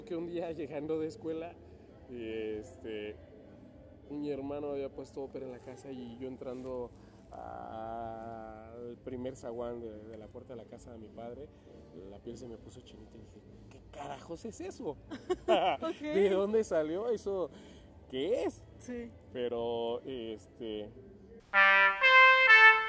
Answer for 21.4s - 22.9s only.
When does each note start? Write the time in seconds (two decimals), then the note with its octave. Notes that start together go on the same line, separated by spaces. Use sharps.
21.55 G3
22.03 C5
22.48 A4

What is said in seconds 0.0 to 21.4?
que un día llegando de escuela, este, mi hermano había puesto ópera en la casa y yo entrando al primer zaguán de, de la puerta de la casa de mi padre, la piel se me puso chinita y dije, ¿qué carajos es eso? ¿De dónde salió eso? ¿Qué es? Sí. Pero, este,